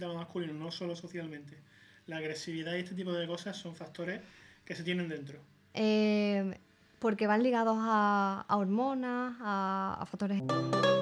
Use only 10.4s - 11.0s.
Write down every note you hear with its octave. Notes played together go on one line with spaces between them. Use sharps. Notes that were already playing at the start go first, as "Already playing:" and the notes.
Already playing: C3
E3 D5
G3 D5
C#5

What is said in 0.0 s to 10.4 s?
a lo masculino, no solo socialmente. La agresividad y este tipo de cosas son factores que se tienen dentro. Eh, porque van ligados a, a hormonas, a, a factores